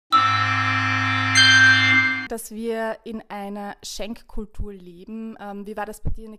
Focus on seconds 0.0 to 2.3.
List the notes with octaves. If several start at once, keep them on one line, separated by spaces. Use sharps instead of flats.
G#2 C4 D6 E6
G6 C7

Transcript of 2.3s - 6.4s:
dass wir in einer Schenkkultur leben? Ähm, wie war das bei dir in der